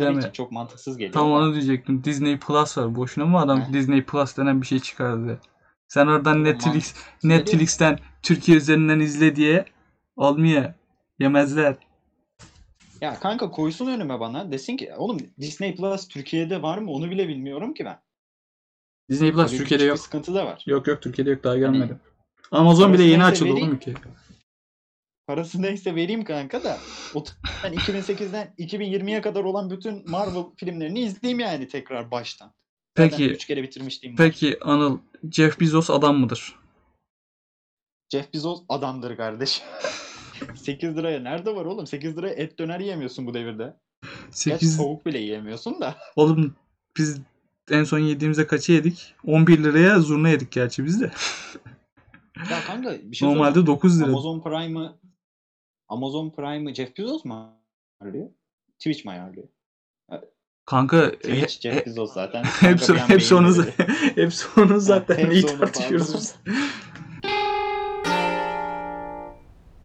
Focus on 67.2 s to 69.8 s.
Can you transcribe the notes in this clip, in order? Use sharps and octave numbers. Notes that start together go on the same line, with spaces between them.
G4 G#4
F3 D4 A#4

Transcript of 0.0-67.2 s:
deme. için çok mantıksız geliyor. Tam onu diyecektim. Disney Plus var. Boşuna mı adam. Disney Plus denen bir şey çıkardı? Sen oradan Netflix Netflix'ten Türkiye üzerinden izle diye olmuyor. Yemezler. Ya kanka koysun önüme bana desin ki oğlum Disney Plus Türkiye'de var mı onu bile bilmiyorum ki ben. Disney Plus Böyle Türkiye'de yok. Bir sıkıntı da var. Yok yok Türkiye'de yok daha gelmedi. Amazon bile yeni açıldı oğlum ülkeye. Parası neyse vereyim kanka da o- ben 2008'den 2020'ye kadar olan bütün Marvel filmlerini izleyeyim yani tekrar baştan. Zaten Peki 3 kere bitirmiştim. peki Anıl Jeff Bezos adam mıdır? Jeff Bezos adamdır kardeş. 8 liraya nerede var oğlum? 8 liraya et döner yiyemiyorsun bu devirde. Gerçi 8 tavuk bile yiyemiyorsun da. oğlum biz en son yediğimizde kaçı yedik? 11 liraya zurna yedik gerçi biz de. Ya kanka bir şey Normalde söyleyeyim. 9 lira. Amazon Prime'ı Amazon Prime'ı Jeff Bezos mu ayarlıyor? Twitch mi ayarlıyor? Kanka Twitch Jeff Bezos zaten. hepsi hepsi onu hepsi onu zaten neyi onu, tartışıyoruz pardon.